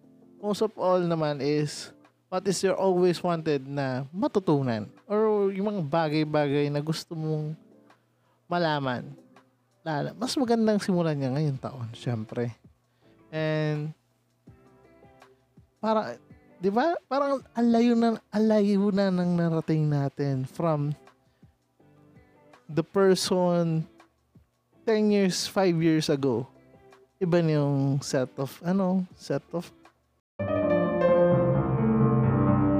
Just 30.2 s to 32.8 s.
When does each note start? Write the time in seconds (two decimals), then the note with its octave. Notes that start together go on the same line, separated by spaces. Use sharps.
30.39 G2 D5
30.48 D#5
30.55 D5
30.63 F3
30.70 D5
30.85 F3
31.01 C5
31.08 F3
31.31 C2
31.55 C2
31.78 A3
32.00 C2
32.23 G2
32.47 G2